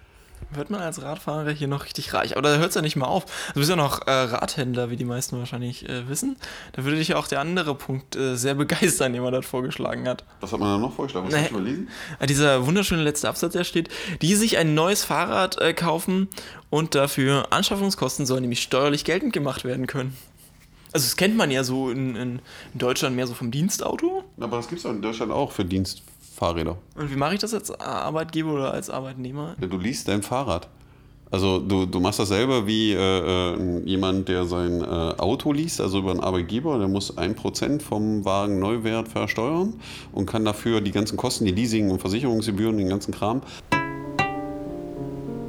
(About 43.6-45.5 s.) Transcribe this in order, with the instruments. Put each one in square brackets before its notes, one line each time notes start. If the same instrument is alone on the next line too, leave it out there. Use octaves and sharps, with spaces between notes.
[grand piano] C#3 [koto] E4
[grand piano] D4
[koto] G4
[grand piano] D4
F3
C#3
A#3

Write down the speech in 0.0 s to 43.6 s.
Wird man als Radfahrer hier noch richtig reich? Aber da hört es ja nicht mal auf. Du bist ja noch äh, Radhändler, wie die meisten wahrscheinlich äh, wissen. Da würde dich auch der andere Punkt äh, sehr begeistern, den man dort vorgeschlagen hat. Was hat man da noch vorgeschlagen? Was Nee. hast du überlesen? Äh, Dieser wunderschöne letzte Absatz, der steht, die sich ein neues Fahrrad äh, kaufen und dafür Anschaffungskosten sollen nämlich steuerlich geltend gemacht werden können. Also das kennt man ja so in, in, Deutschland mehr so vom Dienstauto. Aber das gibt's doch in Deutschland auch für Dienstfahrräder. Und wie mache ich das als Arbeitgeber oder als Arbeitnehmer? Ja, Du liest dein Fahrrad. Also du, du machst dasselbe wie äh, äh, jemand, der sein äh, Auto liest, also über einen Arbeitgeber, der muss 1% vom Wagen Neuwert versteuern und kann dafür die ganzen Kosten, die Leasing- und Versicherungsgebühren, den ganzen Kram